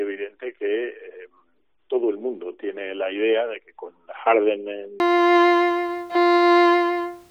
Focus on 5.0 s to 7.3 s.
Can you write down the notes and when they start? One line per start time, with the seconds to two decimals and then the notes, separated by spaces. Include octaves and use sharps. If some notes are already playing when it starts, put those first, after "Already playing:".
Already playing: F4
6.12 F4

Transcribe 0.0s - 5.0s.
evidente que eh, todo el mundo tiene la idea de que con Harden en